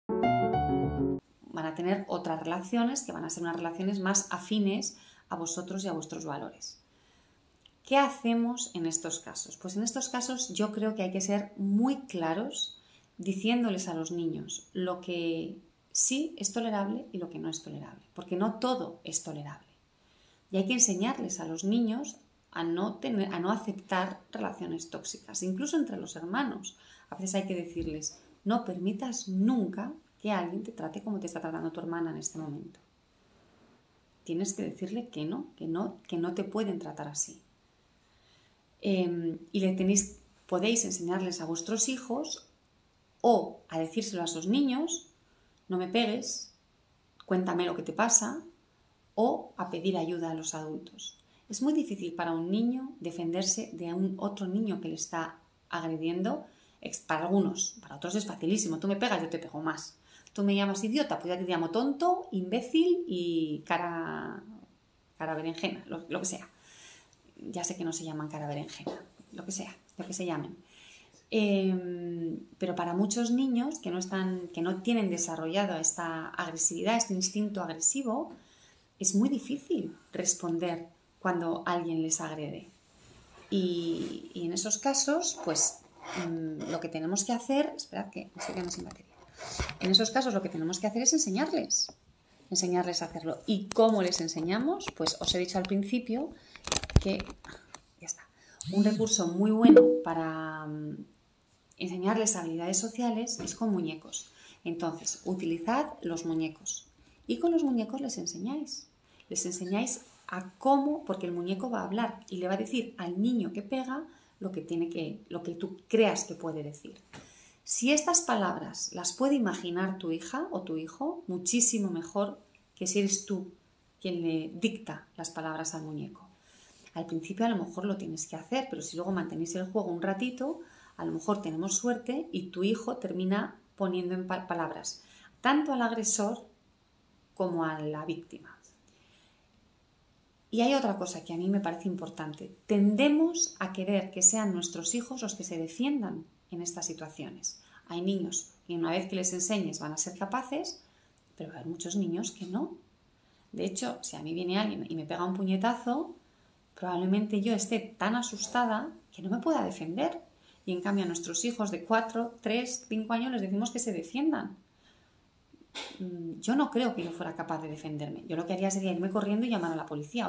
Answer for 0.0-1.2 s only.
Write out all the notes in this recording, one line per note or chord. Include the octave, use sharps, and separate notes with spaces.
F#3 A3
B2 F5
F#3 A3
D2 F#5
C#3 F#3
D2
C#3 F#3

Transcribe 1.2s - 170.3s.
van a tener otras relaciones que van a ser unas relaciones más afines a vosotros y a vuestros valores. ¿Qué hacemos en estos casos? Pues en estos casos yo creo que hay que ser muy claros diciéndoles a los niños lo que sí es tolerable y lo que no es tolerable, porque no todo es tolerable. Y hay que enseñarles a los niños a no, tener, a no aceptar relaciones tóxicas, incluso entre los hermanos. A veces hay que decirles, no permitas nunca que alguien te trate como te está tratando tu hermana en este momento. Tienes que decirle que no, que no, que no te pueden tratar así. Em, y le tenéis, podéis enseñarles a vuestros hijos o a decírselo a esos niños, no me pegues, cuéntame lo que te pasa, o a pedir ayuda a los adultos. Es muy difícil para un niño defenderse de un otro niño que le está agrediendo para algunos, para otros es facilísimo. Tú me pegas, yo te pego más. Tú me llamas idiota, pues ya te llamo tonto, imbécil y cara, cara berenjena, lo, que sea. Ya sé que no se llaman cara berenjena, lo que sea, lo que se llamen. Em, pero para muchos niños que no, están, que no tienen desarrollado esta agresividad, este instinto agresivo, es muy difícil responder cuando alguien les agrede. Y, y en esos casos, pues Mm, lo que tenemos que hacer, esperad que estoy sin batería. En esos casos lo que tenemos que hacer es enseñarles, enseñarles a hacerlo. ¿Y cómo les enseñamos? Pues os he dicho al principio que, ya está, un recurso muy bueno para mm, enseñarles habilidades sociales es con muñecos. Entonces, utilizad los muñecos y con los muñecos les enseñáis. Les enseñáis a cómo, porque el muñeco va a hablar y le va a decir al niño que pega lo que tiene que, lo que tú creas que puede decir. Si estas palabras las puede imaginar tu hija o tu hijo, muchísimo mejor que si eres tú quien le dicta las palabras al muñeco. Al principio a lo mejor lo tienes que hacer, pero si luego mantenéis el juego un ratito, a lo mejor tenemos suerte y tu hijo termina poniendo en palabras tanto al agresor como a la víctima. Y hay otra cosa que a mí me parece importante. Tendemos a querer que sean nuestros hijos los que se defiendan en estas situaciones. Hay niños que una vez que les enseñes van a ser capaces, pero hay muchos niños que no. De hecho, si a mí viene alguien y me pega un puñetazo, probablemente yo esté tan asustada que no me pueda defender. Y en cambio a nuestros hijos de 4, 3, 5 años les decimos que se defiendan. Mm, yo no creo que yo fuera capaz de defenderme. Yo lo que haría sería irme corriendo y llamar a la policía.